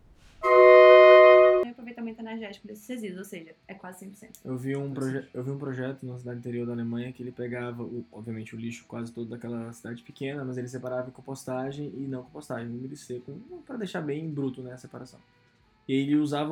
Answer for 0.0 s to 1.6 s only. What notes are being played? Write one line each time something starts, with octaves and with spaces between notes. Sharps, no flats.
F#4 B4 D#5 C6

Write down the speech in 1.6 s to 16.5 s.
e aproveitamento energético desses resíduos, ou seja, é quase 100%. Eu vi um, eu vi um projeto na cidade interior da Alemanha que ele pegava, o, obviamente, o lixo quase todo daquela cidade pequena, mas ele separava em compostagem e não compostagem, e seco, para deixar bem bruto né, a separação. E ele usava